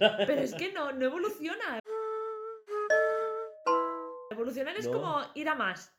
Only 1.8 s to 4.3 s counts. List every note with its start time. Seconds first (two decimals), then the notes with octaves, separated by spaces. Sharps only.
1.87 A4
2.69 G#4
2.90 A4 D5 D#5
3.66 E4 B4 A5 C6